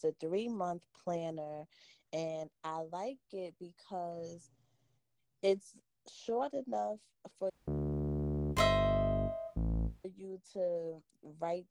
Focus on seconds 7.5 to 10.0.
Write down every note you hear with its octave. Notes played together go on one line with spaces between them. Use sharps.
D2
G1 C5 D#5 E5
A1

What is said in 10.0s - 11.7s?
you to write